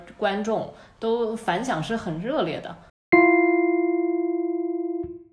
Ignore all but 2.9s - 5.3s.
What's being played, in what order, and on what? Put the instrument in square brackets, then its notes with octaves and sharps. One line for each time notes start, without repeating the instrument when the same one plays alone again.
[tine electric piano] E4 F4 C7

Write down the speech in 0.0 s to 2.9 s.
观众都反响是很热烈的。